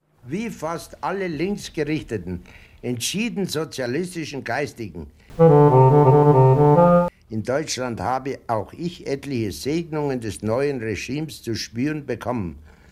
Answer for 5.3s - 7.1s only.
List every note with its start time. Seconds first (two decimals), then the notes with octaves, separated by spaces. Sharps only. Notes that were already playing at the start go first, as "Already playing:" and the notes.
5.39 E3
5.48 D3
5.69 C3
5.90 D3
6.05 C3
6.12 D3
6.24 D3
6.33 C3
6.54 D3
6.76 F3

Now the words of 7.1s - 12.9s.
in Deutschland habe auch ich etliche Segnungen des neuen Regimes zu spüren bekommen.